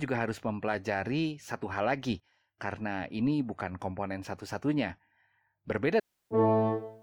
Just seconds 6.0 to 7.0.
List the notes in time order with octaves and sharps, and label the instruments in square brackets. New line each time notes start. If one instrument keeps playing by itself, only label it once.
[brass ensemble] A2 A3